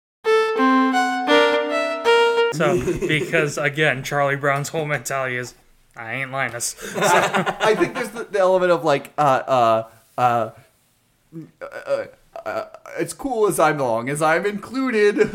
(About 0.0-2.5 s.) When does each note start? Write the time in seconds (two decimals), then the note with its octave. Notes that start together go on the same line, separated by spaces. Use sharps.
0.25 A4
0.58 C4
0.94 F#5
1.27 D4 A#4
1.71 E5
2.05 A#4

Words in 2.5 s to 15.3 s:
So, because again, Charlie Brown's whole mentality is, I ain't Linus. I think there's the, the element of like, uh, uh, uh, uh, uh, it's cool as I'm long as I'm included.